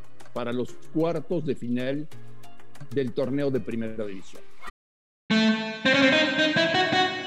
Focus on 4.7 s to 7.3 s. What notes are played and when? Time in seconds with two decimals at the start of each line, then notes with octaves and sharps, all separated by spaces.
5.31 A3
5.86 C4
5.94 C#4
6.02 C4
6.12 D#4
6.39 D#4
6.57 E4
6.74 F#4
6.93 F#4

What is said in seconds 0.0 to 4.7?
para los cuartos de final del torneo de primera división.